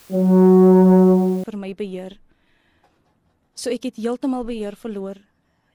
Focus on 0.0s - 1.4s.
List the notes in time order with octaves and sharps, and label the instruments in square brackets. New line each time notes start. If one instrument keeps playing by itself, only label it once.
[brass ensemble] F#3